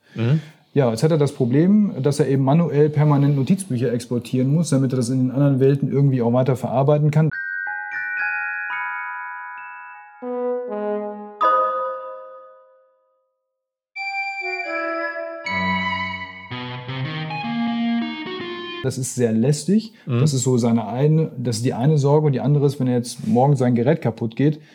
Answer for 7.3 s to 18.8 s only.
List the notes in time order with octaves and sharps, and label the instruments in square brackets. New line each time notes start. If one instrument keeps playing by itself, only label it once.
[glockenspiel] F#6 G6 A#6
G#5 B6
F#6 A6 A#6 D7
G#5 F6 G#6 A#6 D#7
B5 D#6 F6 C#7
E7
[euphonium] B3
G#3
[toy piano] C5 D#5 B5 D#6
[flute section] G5 [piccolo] D7
[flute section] F#4 F5
E4 D5 G#6
[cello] F#2 [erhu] B5 [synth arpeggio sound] C#7
[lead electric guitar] B2
C3
D#3
G#5
A#3
A#3
D#4
F#4
F4